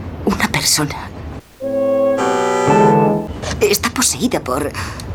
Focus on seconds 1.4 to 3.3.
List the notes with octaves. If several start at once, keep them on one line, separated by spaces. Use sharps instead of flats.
A2 C4 C#5
B2 F#3 G4
D#2 D3 E3 G#3 A5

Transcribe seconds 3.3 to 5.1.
está poseída por